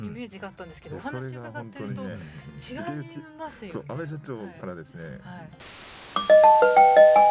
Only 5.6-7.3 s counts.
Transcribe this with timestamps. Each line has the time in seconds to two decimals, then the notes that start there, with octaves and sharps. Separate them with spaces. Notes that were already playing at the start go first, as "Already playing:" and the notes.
6.16 D6
6.30 D#5
6.44 A5
6.62 B4
6.77 G5
6.97 D#5
7.16 G#5